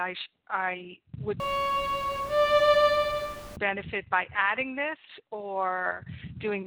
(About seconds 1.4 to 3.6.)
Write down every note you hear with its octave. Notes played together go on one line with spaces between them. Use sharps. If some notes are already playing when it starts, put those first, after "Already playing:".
Already playing: C#5
D5